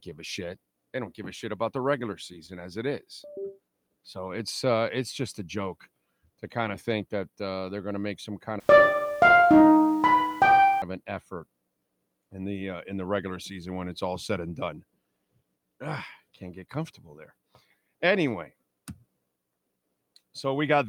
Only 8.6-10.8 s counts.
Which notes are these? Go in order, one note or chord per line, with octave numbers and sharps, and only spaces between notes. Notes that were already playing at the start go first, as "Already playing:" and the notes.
D5
F5
D#4
B5
G5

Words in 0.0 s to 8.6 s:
give a shit. They don't give a shit about the regular season as it is. So it's uh it's just a joke to kind of think that uh, they're going to make some kind